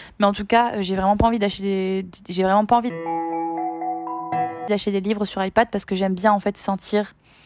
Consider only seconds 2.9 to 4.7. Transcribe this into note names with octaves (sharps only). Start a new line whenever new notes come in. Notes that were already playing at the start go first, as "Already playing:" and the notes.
Already playing: E3
G#5
G#5
F#5
F#5
B5
E3 F#5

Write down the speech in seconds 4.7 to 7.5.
d'acheter des livres sur iPad parce que j'aime bien en fait sentir